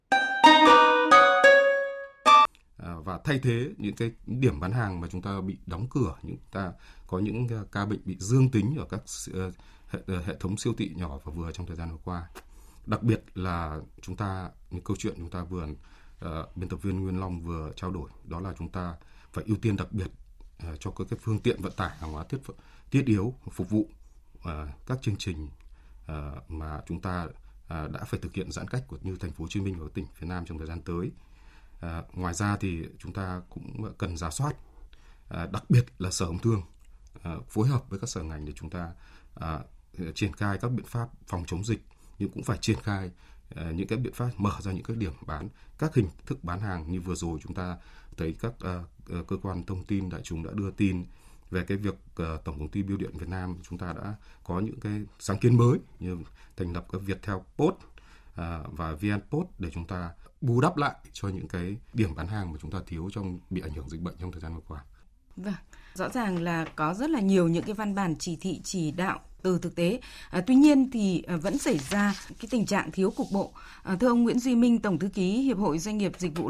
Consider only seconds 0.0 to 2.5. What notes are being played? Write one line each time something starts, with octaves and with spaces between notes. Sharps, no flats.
G5
D#4 A#5
D#4 A#4 B4 D6
C#5 F#5 D#6
C#5
D#5 A5 D6